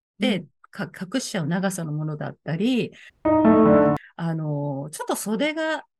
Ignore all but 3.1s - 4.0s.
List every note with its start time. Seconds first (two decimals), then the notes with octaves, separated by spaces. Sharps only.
3.25 D#4
3.45 A3
3.65 D3